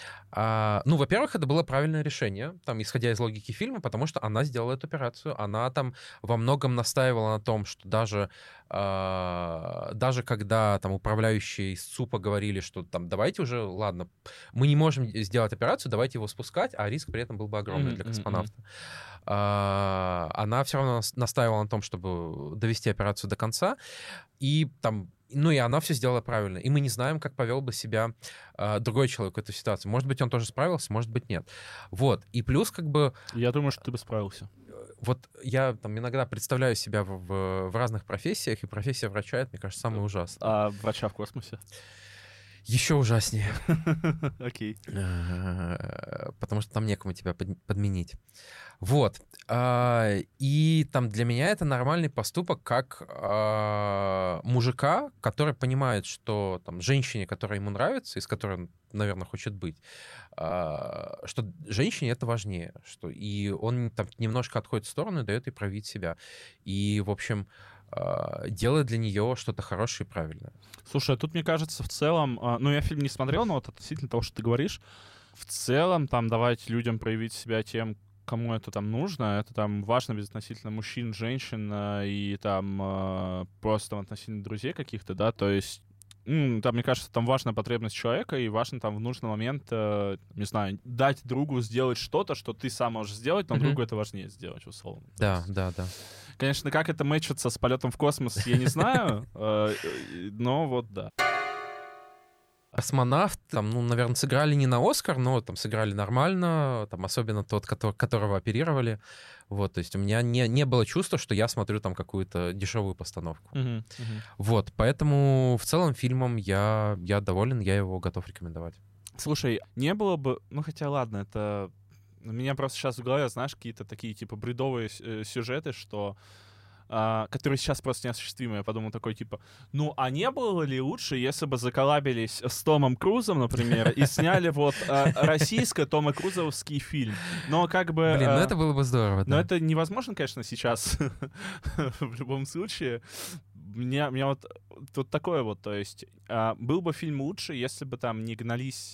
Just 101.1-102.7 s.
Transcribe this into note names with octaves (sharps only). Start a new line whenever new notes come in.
F4 F#4 G#4 D5 D#5